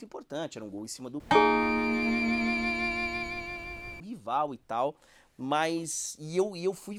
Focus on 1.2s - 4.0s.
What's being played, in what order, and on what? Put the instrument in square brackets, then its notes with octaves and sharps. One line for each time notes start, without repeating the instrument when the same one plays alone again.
[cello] A#3 [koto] D#4 [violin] F4 D7 [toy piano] G#4 G#5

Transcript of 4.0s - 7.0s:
rival e tal. Mas, e eu, e eu fui